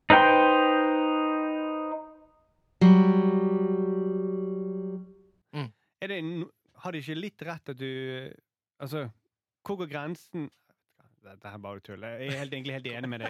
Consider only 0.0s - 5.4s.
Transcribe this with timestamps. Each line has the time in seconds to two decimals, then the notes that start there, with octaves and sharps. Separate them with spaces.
0.10 D#4 B4 C5 G5 C6
2.81 F#3 G3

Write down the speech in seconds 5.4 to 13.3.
Mm. Er det, har de ikke litt rett at du Altså, hvor går grensen Dette her er bare tull. Jeg er helt, egentlig helt enig med deg.